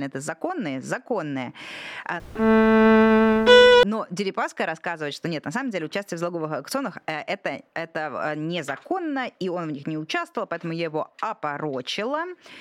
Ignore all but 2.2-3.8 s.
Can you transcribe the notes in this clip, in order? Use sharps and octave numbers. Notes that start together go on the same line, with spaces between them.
A3
B4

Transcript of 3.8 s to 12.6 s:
но Дерипаска рассказывает, что нет, на самом деле участие в залоговых аукционах э, это, это э, незаконно, и он в них не участвовал, поэтому я его опорочила,